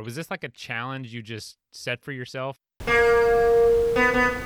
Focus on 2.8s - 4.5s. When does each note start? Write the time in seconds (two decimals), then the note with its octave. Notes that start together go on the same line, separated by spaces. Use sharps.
2.87 A#3
3.96 B3
4.14 B3